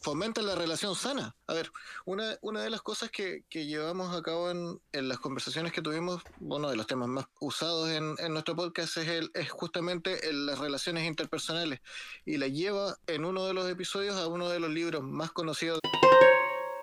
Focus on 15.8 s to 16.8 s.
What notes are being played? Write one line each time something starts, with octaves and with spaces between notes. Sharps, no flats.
B5
A#5
C5
A#5
C#5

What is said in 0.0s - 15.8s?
Fomenta la relación sana. A ver, una, una de las cosas que, que llevamos a cabo en, en las conversaciones que tuvimos, uno de los temas más usados en, en nuestro podcast es, el, es justamente el- las relaciones interpersonales. Y la lleva en uno de los episodios a uno de los libros más conocidos